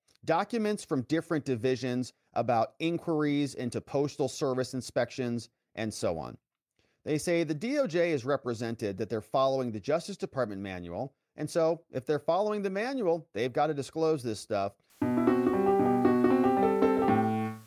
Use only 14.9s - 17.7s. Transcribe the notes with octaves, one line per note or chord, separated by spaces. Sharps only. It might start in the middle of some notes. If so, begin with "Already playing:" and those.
B2
E4
C4 F#4
F#4
G3
G4
B2
G4
B2 F#4
F#4
C4
G4
G3
A4
C4 A4
A4
G4
A2